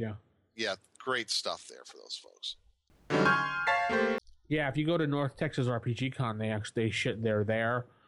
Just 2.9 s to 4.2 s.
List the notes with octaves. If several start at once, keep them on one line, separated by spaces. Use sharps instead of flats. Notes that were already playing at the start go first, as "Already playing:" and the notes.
D3 E3 F#3 G3 C#4 D#4
G#5 C6 C#6 F6 G6 G#6
C#5 F5 A5 A6 B6 C7
A3 A#3 G4 C5